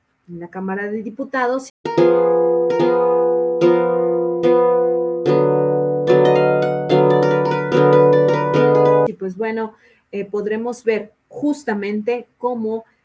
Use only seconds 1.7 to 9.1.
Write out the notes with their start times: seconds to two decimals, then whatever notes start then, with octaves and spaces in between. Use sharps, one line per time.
1.85 A#4
1.98 F3 B3 G#4
2.70 A#4
2.79 F3 B3 G#4
3.61 F3 B3 A#4
4.43 F3 B3
5.26 D3 F#3 B3
6.07 D3 F#3 B3 D5
6.25 D#5
6.35 F5
6.62 F#5
6.89 D3 F#3 B3 F5
7.10 D5
7.23 A#4
7.31 B4
7.45 A#4
7.51 B4
7.72 D3 F#3 B3 A#4
7.93 B4
8.13 D5
8.28 A#4
8.34 B4
8.54 D3 G#3 B3 A#4
8.75 G#4
8.85 B4